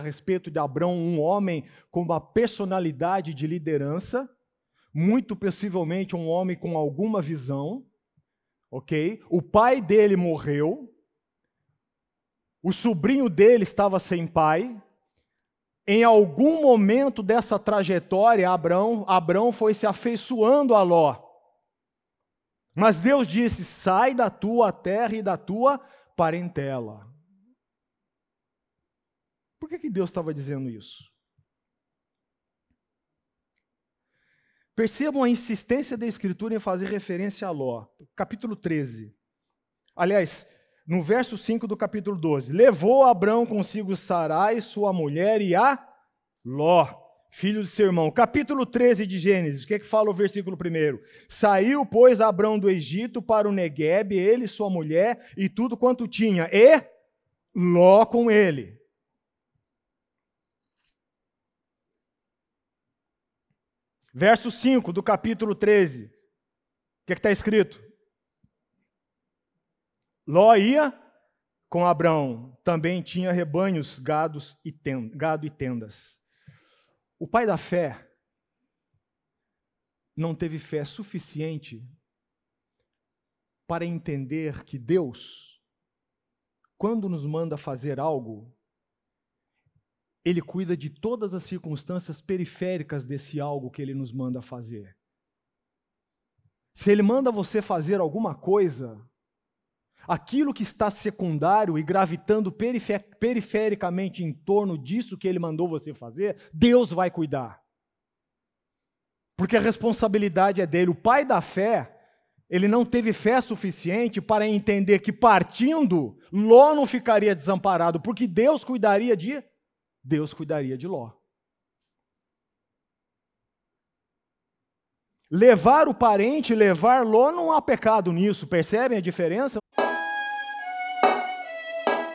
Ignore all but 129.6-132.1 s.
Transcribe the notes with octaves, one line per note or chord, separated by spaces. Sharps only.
E4 G#5
F#5
F#4
E5
E4